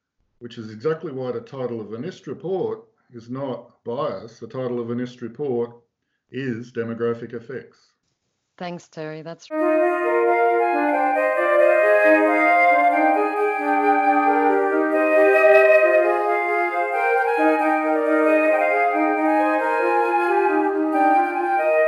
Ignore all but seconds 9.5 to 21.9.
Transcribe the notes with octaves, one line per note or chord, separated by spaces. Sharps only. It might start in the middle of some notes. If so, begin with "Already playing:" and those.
Already playing: D#4
F4 D#5
F4
A#4
A#4 F5
F4
G#5
D4
F5
C5 G5
C5 D#5
F4 D5
C5 D#5
G#4
D#4
C5 F5
C5
D4
D#4 G5
G#4 G#5
G#4 G5
D4
G#4
D4
A#4
G4
D#4
C5 D#5
G4
G4
C5
F4
G#4
F4 F5
G#4
C5
A#4 G5
A#4 G5
G#5
D#4
D#4 G5
A#4
D5
D#4
G#4 D#5
C5 G5
F5
G#4
D#4 G5
D#4
G#5
C5
A#4 G#5
F4
F4
G4
D#4
D#4
D4 G5
F4
G5
F4 G#5
G5
A#4 D#5